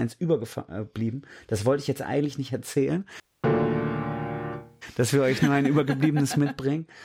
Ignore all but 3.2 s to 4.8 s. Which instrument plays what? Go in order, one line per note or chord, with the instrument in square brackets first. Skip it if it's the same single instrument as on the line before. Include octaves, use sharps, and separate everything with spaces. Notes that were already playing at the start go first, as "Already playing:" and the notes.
[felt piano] D#2 A#2 D3 F#3 A3 A#3